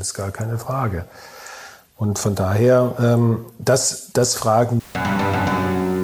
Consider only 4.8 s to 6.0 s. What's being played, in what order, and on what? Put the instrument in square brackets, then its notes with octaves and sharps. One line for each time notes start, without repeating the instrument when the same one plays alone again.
[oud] F#2
G2
G2
F#2
F#2